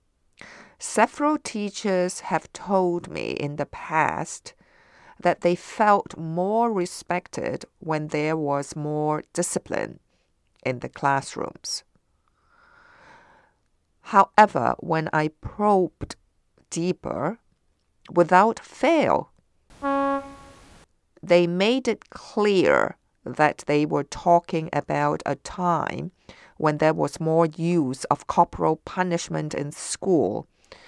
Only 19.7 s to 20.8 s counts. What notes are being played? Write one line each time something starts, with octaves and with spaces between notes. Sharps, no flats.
C#4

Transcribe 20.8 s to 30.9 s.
they made it clear that they were talking about a time when there was more use of corporal punishment in school